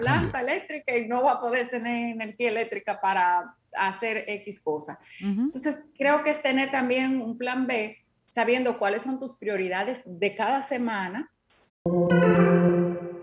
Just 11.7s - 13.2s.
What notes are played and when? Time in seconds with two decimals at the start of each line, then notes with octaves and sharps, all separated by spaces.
11.86 F3
12.10 F3 B4
12.23 A4
12.34 F3 G4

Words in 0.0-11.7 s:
planta eléctrica y no va a poder tener energía eléctrica para hacer X cosa. Entonces, creo que es tener también un plan B, sabiendo cuáles son tus prioridades de cada semana